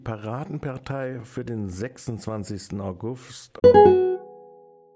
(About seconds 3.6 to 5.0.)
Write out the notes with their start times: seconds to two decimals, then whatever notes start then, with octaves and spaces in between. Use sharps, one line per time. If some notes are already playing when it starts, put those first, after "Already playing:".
3.64 B4
3.74 G#4
3.85 F#4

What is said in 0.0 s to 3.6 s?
Paradenpartei für den 26. August